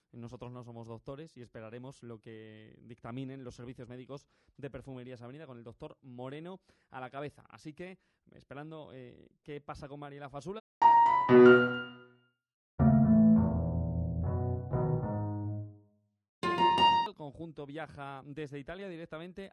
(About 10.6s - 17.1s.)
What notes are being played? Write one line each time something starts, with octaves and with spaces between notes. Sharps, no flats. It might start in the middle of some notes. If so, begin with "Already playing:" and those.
A#5
B5
B2
F6
D#2 C#3 A3 A#3
A1 E3 A3
F1 A#1 E2
F#2 B2
A#1 B2 D#3
G#2
F4
A#5
A#5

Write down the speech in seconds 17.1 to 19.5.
el conjunto viaja desde Italia directamente